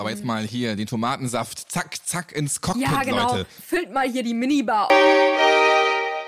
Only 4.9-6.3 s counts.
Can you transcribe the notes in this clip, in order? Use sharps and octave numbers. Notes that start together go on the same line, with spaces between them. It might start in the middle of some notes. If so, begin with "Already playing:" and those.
Already playing: D#4 G4 C#5 G5
G4 A#4 D#5 G5